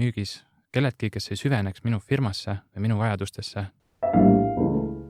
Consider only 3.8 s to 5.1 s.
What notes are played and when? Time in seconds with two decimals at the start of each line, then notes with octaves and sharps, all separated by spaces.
4.03 E5
4.13 A#1 A2 G3 A#3 F5
4.57 C#2 C#3 E3 A3